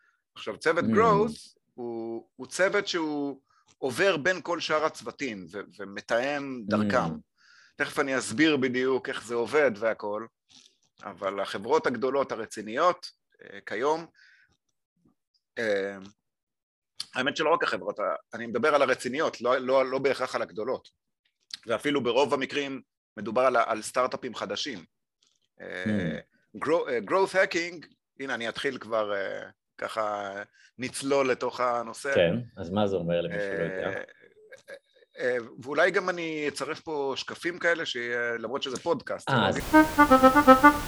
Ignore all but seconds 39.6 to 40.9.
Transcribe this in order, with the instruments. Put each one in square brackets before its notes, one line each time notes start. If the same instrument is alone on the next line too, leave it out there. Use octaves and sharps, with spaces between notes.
[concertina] D#4
D4
C4
C4
D4
C4
D4